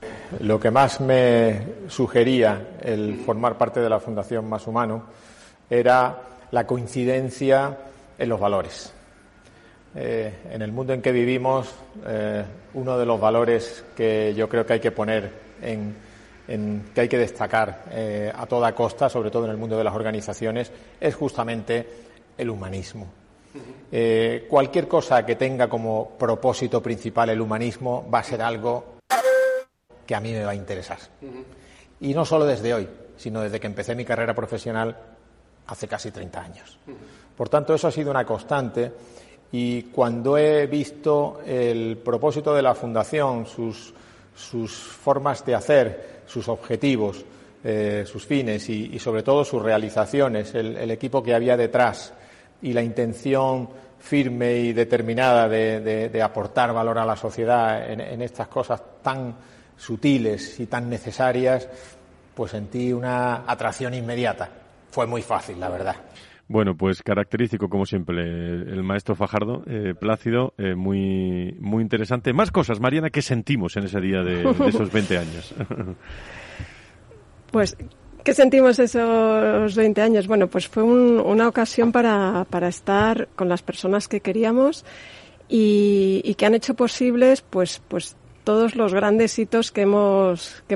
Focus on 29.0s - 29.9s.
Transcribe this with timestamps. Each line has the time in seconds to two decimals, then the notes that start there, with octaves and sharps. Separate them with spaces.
29.11 G5
29.17 F5
29.23 C5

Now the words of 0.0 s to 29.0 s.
Lo que más me sugería el formar parte de la Fundación Más Humano era la coincidencia en los valores. Eh, en el mundo en que vivimos, eh, uno de los valores que yo creo que hay que poner en, en, que hay que destacar eh, a toda costa, sobre todo en el mundo de las organizaciones, es justamente el humanismo. Eh, cualquier cosa que tenga como propósito principal el humanismo va a ser algo